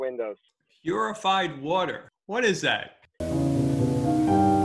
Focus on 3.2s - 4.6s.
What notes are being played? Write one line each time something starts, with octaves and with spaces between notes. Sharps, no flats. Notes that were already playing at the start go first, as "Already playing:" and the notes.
Already playing: E2 D#5
C#3
B2
B2
D#3 F5
G2 G5